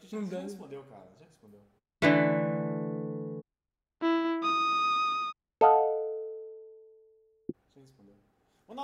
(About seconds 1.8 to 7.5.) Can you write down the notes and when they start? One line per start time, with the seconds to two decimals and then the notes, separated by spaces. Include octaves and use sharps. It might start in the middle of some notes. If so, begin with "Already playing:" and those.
2.02 D3 E3 A3
4.02 E4
4.43 D#6
5.61 A4 D#5 F5 F#5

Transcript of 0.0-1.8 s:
que já, já dá. respondeu, cara. Já respondeu.